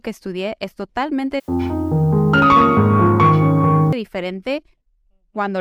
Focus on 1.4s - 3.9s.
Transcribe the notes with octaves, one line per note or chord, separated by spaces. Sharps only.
F2
D#4
D#3
G#3
C#4 F6
D#6
C#6
A#3 D#6
G#2
F3
D#3 C#6
C#4
D#3